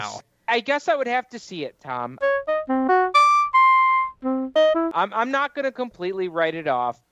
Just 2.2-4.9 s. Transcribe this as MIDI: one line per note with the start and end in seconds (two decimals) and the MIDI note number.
2.22 2.38 73
2.48 2.61 75
2.69 2.86 60
2.89 3.06 66
3.14 3.44 86
3.54 4.05 84
4.24 4.46 60
4.56 4.72 75
4.75 4.88 64